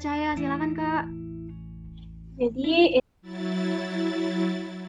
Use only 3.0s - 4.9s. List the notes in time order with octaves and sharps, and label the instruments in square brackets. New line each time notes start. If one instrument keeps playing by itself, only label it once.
[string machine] F#3 E4 A6